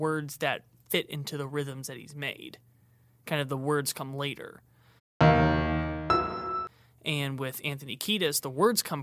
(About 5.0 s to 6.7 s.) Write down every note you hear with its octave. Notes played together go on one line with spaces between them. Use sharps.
D#2
E6